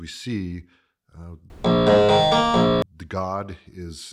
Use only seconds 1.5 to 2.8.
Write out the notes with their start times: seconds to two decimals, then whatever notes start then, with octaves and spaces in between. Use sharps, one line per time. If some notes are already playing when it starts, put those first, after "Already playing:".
1.65 A#1
1.87 G#2
2.09 D#3
2.32 A#3
2.54 A#1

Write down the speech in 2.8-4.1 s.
the God is